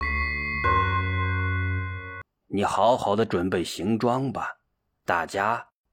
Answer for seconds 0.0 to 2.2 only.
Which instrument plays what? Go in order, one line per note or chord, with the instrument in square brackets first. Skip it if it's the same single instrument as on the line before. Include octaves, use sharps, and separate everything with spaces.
[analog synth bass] D2 [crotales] C#6 B6 C7
[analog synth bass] F#2 [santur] A#4 C5 C#5 [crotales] F#6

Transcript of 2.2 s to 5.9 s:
你好好的准备行装吧，大家